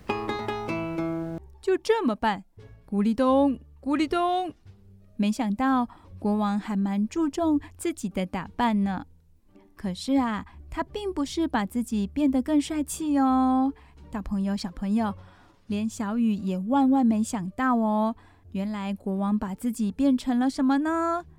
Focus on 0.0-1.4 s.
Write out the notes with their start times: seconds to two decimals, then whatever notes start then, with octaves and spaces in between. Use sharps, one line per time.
0.09 A2 G#4
0.29 G#4
0.39 A2
0.48 G#4
0.68 E3 E4
0.98 E3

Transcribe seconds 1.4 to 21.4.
就这么办。咕哩咚，咕哩咚。没想到国王还蛮注重自己的打扮呢。可是啊，他并不是把自己变得更帅气哦。大朋友、小朋友，连小雨也万万没想到哦。原来国王把自己变成了什么呢？